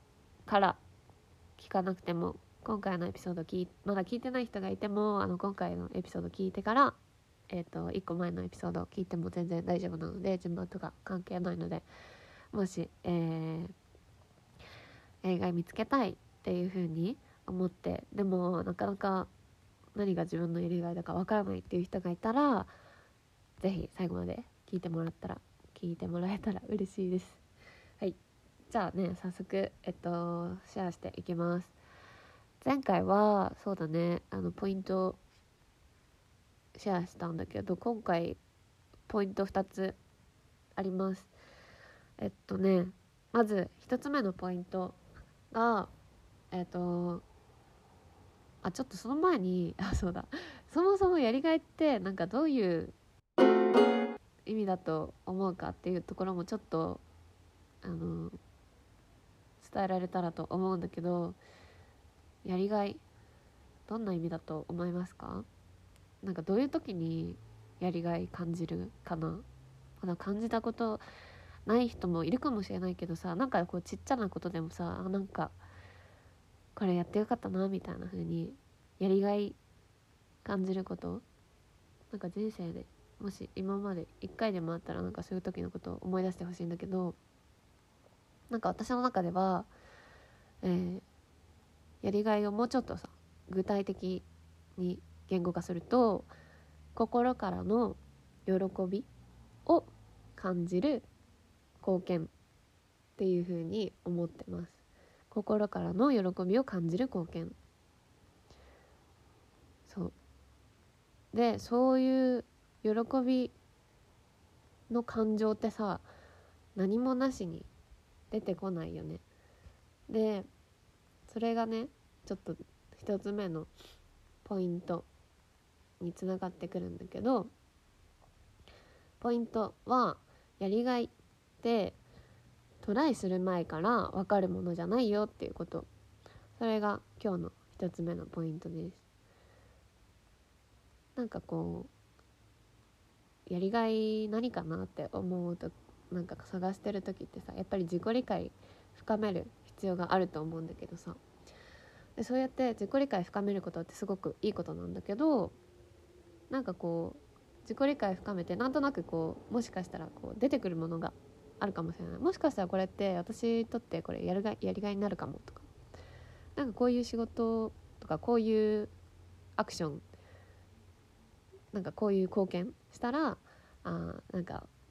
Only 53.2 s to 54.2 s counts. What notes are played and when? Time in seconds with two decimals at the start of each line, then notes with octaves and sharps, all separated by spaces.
53.38 A3 A#3 C4 F4 F#4
53.74 A#3 B3 C#4 D4 G#4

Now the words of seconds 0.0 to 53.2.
から聞かなくても今回のエピソード聞まだ聞いてない人がいてもあの今回のエピソード聞いてから えっと1個前のエピソード聞いても全然大丈夫なので順番とか関係ないので もし、えー、やりがい見つけたいっていう風に思ってでもなかなか何が自分のやりがいだかわからないっていう人がいたら是非最後まで聞いてもらったら聞いてもらえたら嬉しいです。はいじゃあね早速えっとシェアしていきます。前回はそうだねあのポイントシェアしたんだけど今回 ポイント2つ あります。えっとね まず1つ目のポイント がえっとあちょっとその前に あそうだそもそもやりがいってなんかどういう